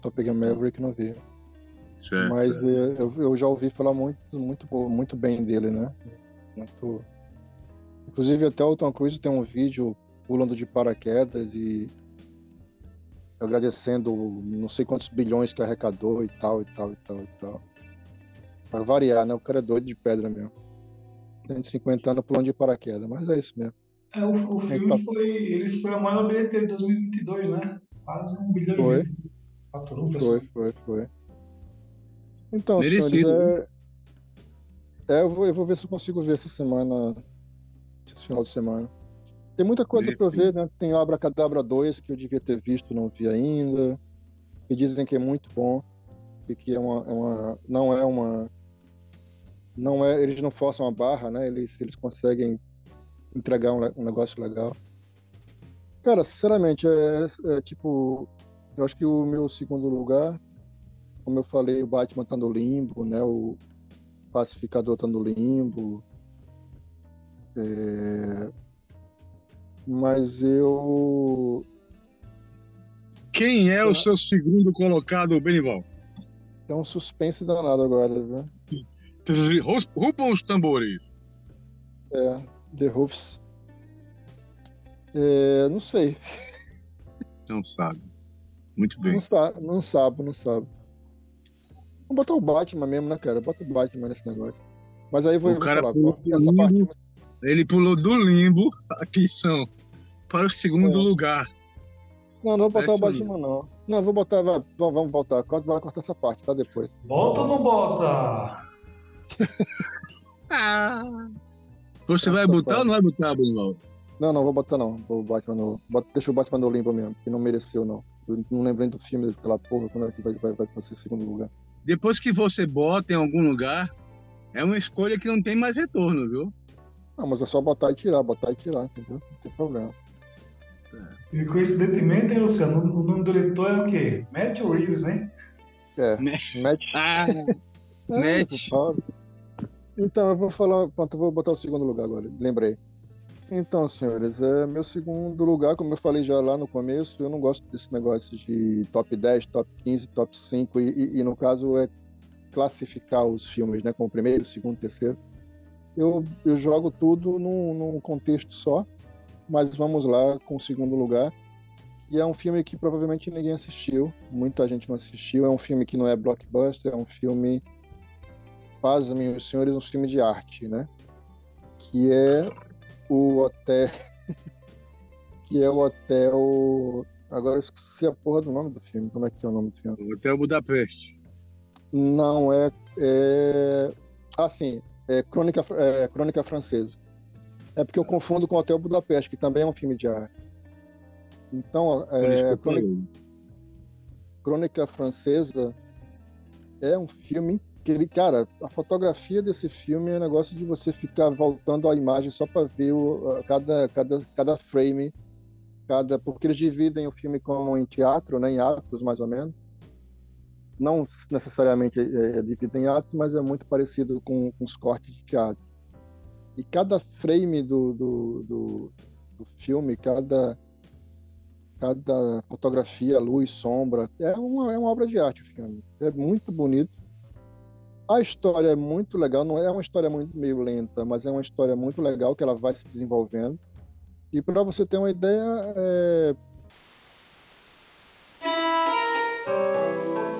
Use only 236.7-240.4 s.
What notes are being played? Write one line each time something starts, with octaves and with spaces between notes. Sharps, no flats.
E4
A#4
G3 C4 C#5
E3
E4
A3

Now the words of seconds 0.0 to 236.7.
Só peguei o Maverick e não vi. Certo, Mas certo. Eu, eu já ouvi falar muito, muito, muito bem dele, né? Muito. Inclusive até o Tom Cruise tem um vídeo pulando de paraquedas e agradecendo não sei quantos bilhões que arrecadou e tal, e tal, e tal, e tal. Pra variar, né? O cara é doido de pedra mesmo. 150 anos pulando de paraquedas, mas é isso mesmo. É, o, o filme tá... foi, ele foi a maior bilheteria de 2022, né? Quase um bilhão foi. de faturou, Foi, foi, foi. Então, Merecido. Senhores, é... é, eu, vou, eu vou ver se eu consigo ver essa semana, esse final de semana. Tem muita coisa para ver, né? Tem Obra Cadabra 2 que eu devia ter visto, não vi ainda. E dizem que é muito bom. E que é uma, é uma não é uma não é, eles não forçam a barra, né? Eles, eles conseguem entregar um, um negócio legal. Cara, sinceramente, é, é, tipo, eu acho que o meu segundo lugar, como eu falei, o Batman tá no limbo, né? O Pacificador tá no limbo. É, mas eu. Quem é o seu segundo colocado, Benival? É um suspense danado agora, viu? Rupam os tambores. É, The Hoofs. É, não sei. Não sabe. Muito bem. Não, sa não sabe, não sabe. Vamos botar o Batman mesmo, né, cara? Bota o Batman nesse negócio. Mas aí vou, o cara falar. Parte... Ele pulou do limbo, atenção, para o segundo é. lugar. Não, não vou botar é o Batman, não. Não, vou botar. Vai, vamos voltar. Quanto vai cortar essa parte, tá? Depois. Bota ou não bota? ah. Você vai botar ou não vai botar, Bruno? Não, não, vou botar não. Vou Batman no... Deixa o Batman no limbo mesmo, que não mereceu, não. Eu não lembrei do filme daquela porra, quando é que vai, vai, vai ser segundo lugar. Depois que você bota em algum lugar, é uma escolha que não tem mais retorno, viu? Não, mas é só botar e tirar, botar e tirar, entendeu? Não tem problema. E coincidentemente, hein, Luciano, o nome do diretor é o quê? Matthew Reeves, né? É, Matt. Ah, é, Matt. Então, eu vou falar. Pronto, eu vou botar o segundo lugar agora, lembrei. Então, senhores, é meu segundo lugar, como eu falei já lá no começo, eu não gosto desse negócio de top 10, top 15, top 5, e, e, e no caso é classificar os filmes, né, como primeiro, segundo, terceiro. Eu, eu jogo tudo num, num contexto só, mas vamos lá com o segundo lugar. E é um filme que provavelmente ninguém assistiu, muita gente não assistiu. É um filme que não é blockbuster, é um filme pasmem os senhores, um filme de arte, né? Que é o hotel. que é o hotel. Agora eu esqueci a porra do nome do filme. Como é que é o nome do filme? Hotel Budapeste. Não, é. é... Ah, sim. É Crônica, é Crônica Francesa. É porque eu confundo com Hotel Budapeste, que também é um filme de arte. Então, é, Crônica, Crônica Francesa é um filme que ele, cara, a fotografia desse filme é um negócio de você ficar voltando a imagem só para ver o, cada, cada, cada frame, cada porque eles dividem o filme como em teatro, né, em atos mais ou menos. Não necessariamente é, é dividido em atos, mas é muito parecido com, com, os cortes de teatro. E cada frame do, do, do, do filme, cada cada fotografia, luz, sombra, é uma, é uma obra de arte o filme. É muito bonito a história é muito legal, não é uma história muito meio lenta, mas é uma história muito legal que ela vai se desenvolvendo. E para você ter uma ideia, é